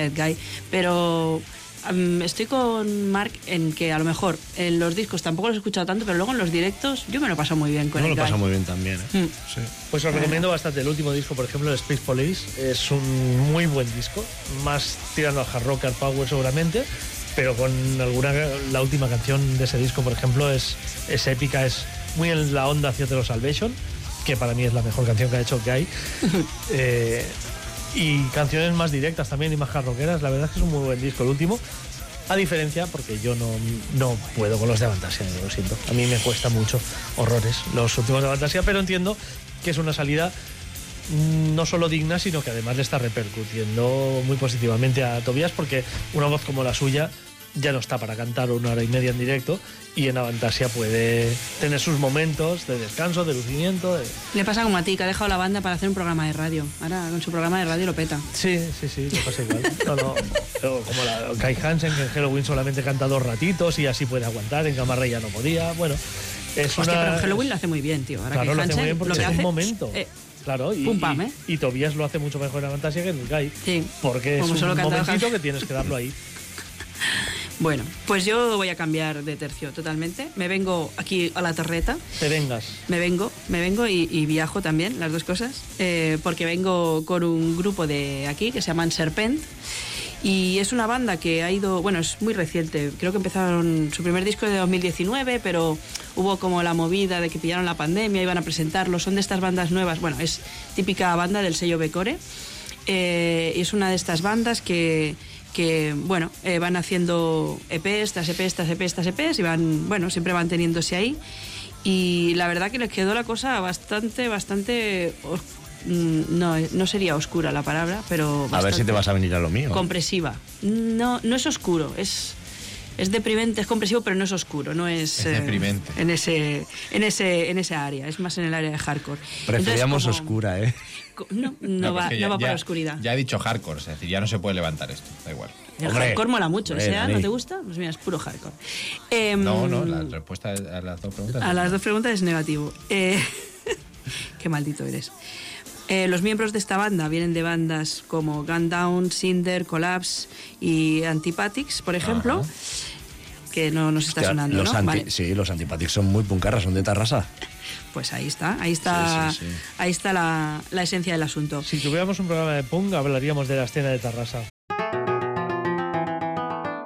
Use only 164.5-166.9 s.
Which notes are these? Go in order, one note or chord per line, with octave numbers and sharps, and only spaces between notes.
G#4
A3 A4
B2
B2 G#4
B2
F3 F4
F4
F3
C4
E3
E3
E3
B3
A3
D4